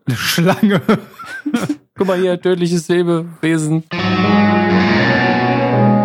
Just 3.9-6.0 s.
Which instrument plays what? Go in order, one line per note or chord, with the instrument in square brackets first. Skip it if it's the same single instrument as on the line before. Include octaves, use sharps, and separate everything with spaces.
[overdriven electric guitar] F3
[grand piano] G#2 [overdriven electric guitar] F#3
[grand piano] G#3
F4
[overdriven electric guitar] F#2 [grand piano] A#3
[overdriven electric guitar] G#2
A#2
[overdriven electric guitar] B2 [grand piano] C#4
[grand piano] F#3
C#4
G#3